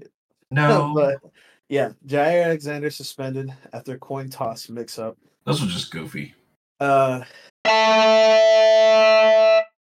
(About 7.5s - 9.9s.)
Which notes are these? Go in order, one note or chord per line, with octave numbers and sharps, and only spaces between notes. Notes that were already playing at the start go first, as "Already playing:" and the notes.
E5 A5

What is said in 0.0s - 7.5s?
it. No, but yeah, Jaire Alexander suspended after coin toss mix up. Those were just goofy. Uh